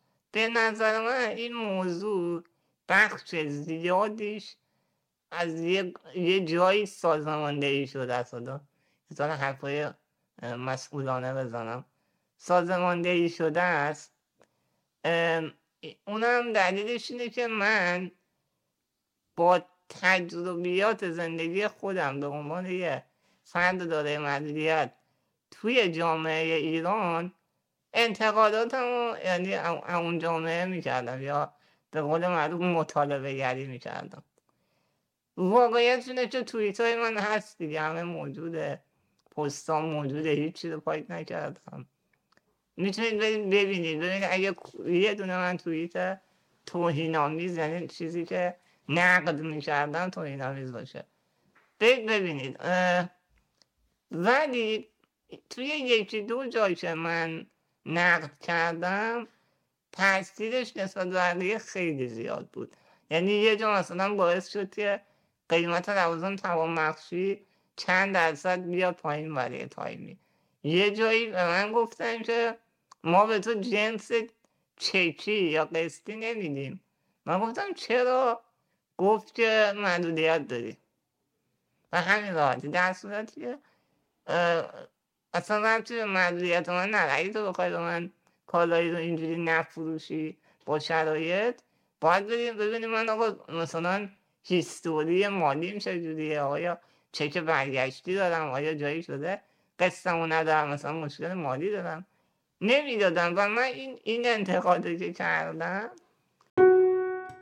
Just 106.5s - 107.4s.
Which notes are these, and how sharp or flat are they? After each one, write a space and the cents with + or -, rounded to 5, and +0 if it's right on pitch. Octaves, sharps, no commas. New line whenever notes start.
F#4 +5